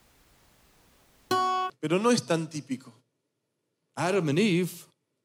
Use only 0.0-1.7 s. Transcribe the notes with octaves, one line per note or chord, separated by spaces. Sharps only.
F#4